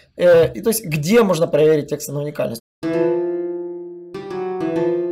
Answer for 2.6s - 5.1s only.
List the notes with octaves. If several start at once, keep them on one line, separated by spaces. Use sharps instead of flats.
E3
F3
G3
F#3
E3
F3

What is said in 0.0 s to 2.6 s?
э, и то есть где можно проверить текст на уникальность.